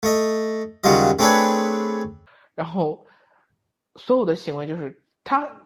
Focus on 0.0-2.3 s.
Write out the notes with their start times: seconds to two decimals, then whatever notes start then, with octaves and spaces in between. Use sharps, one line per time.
0.03 A3 D#5
0.84 D#2 C#3 F#3 G3 F4 D#5
1.19 A3 C4 D4 G#4 B4 C#5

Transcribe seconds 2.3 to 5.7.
然后所有的行为就是他